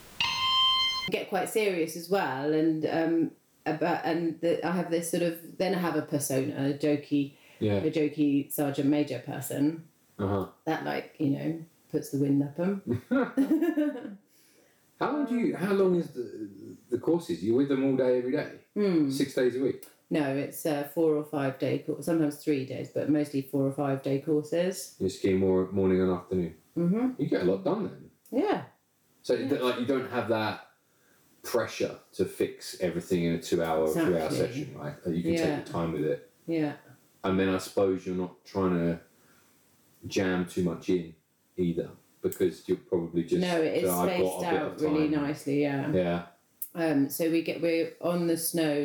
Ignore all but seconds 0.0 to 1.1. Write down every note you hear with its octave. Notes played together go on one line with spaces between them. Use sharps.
A#5 C6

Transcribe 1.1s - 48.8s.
get quite serious as well, and um, about and the, I have this sort of then I have a persona, a jokey, Yeah. a jokey sergeant major person Uh-huh. that like you know puts the wind up them. How long do you how long is the the courses? You're with them all day every day? Hmm. Six days a week? No, it's uh, four or five day sometimes three days, but mostly four or five day courses. You're skiing more morning and afternoon. Mm-hmm. You get a lot done then. Yeah, So like you don't have that pressure to fix everything in a two hour, three hour session, right? You can Yeah. take your time with it. yeah. And then I suppose you're not trying to jam too much in either. Because you're probably just no, it is "So spaced out really nicely. Yeah. Yeah. Um, so we get we're on the snow,